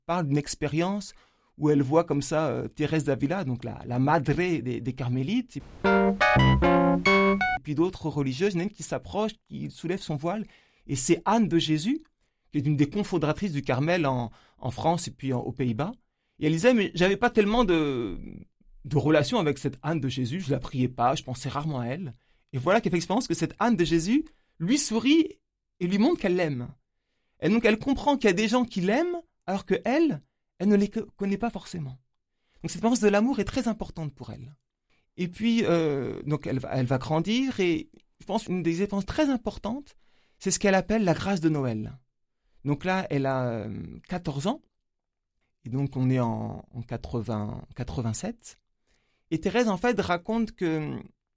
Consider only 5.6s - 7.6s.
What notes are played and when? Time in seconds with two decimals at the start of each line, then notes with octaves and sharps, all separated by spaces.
5.84 G3 A#4 F5
6.21 D5 D#5 F#5 G#5
6.36 C2 B5
6.62 F3 C#4 F4
7.06 G3 C#6 C#7
7.41 F#5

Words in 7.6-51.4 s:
puis d'autres religieuses, une qui s'approche, qui soulève son voile, et c'est Anne de Jésus, qui est une des confondatrices du Carmel en, en France et puis en, aux Pays-Bas. Et elle disait, mais j'avais pas tellement de, de relation avec cette Anne de Jésus, je la priais pas, je pensais rarement à elle. Et voilà qu'elle fait l'expérience que cette Anne de Jésus lui sourit et lui montre qu'elle l'aime. Et donc elle comprend qu'il y a des gens qui l'aiment, alors que elle, ne les connaît pas forcément. Donc cette expérience de l'amour est très importante pour elle. Et puis, euh, donc elle va, grandir et je pense une des expériences très importantes, c'est ce qu'elle appelle la grâce de Noël. Donc là, elle a 14 euh, ans, et donc on est en, en 80, 87. Et Thérèse, en fait, raconte que